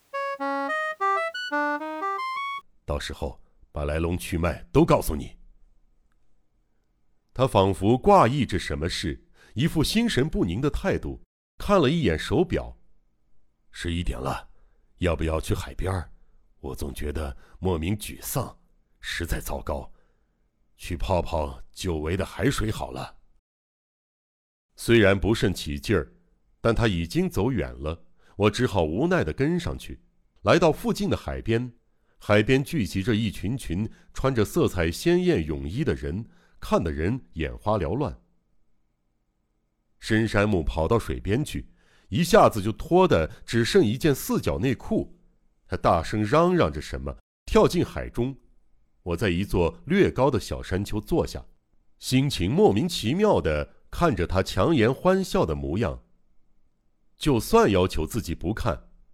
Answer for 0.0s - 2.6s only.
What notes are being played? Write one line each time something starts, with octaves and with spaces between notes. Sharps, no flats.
C#5
C#4
D#5
G4
E5
F#6
D4
D#4
G4
C6
C#6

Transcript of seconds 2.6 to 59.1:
到时候把来龙去脉都告诉你。他仿佛挂意着什么事，一副心神不宁的态度，看了一眼手表，十一点了，要不要去海边？我总觉得莫名沮丧，实在糟糕，去泡泡久违的海水好了。虽然不甚起劲儿，但他已经走远了。我只好无奈地跟上去，来到附近的海边。海边聚集着一群群穿着色彩鲜艳泳衣的人，看得人眼花缭乱。深山木跑到水边去，一下子就脱得只剩一件四角内裤。他大声嚷嚷着什么，跳进海中。我在一座略高的小山丘坐下，心情莫名其妙的看着他强颜欢笑的模样。就算要求自己不看，